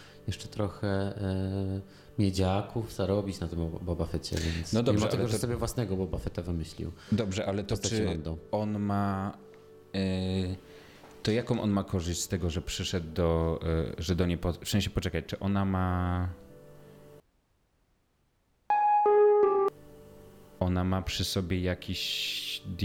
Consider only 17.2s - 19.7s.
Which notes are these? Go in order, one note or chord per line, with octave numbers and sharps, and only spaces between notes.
G#5
G#4
G4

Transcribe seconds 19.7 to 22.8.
Ona ma przy sobie jakiś...